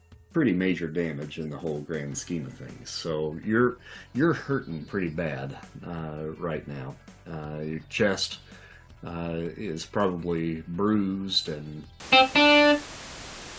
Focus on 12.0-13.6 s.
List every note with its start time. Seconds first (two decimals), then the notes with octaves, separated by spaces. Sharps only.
12.13 C4
12.36 D4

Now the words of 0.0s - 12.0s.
pretty major damage in the whole grand scheme of things. So you're you're hurting pretty bad uh, right now. Your chest is probably bruised, and